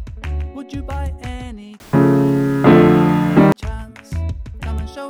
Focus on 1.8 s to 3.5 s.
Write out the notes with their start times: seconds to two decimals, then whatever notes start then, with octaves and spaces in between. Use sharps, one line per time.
1.93 C#3 F3 A3
2.64 F2 D3 F3 A3
3.37 D#3 G3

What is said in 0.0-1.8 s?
Would you by any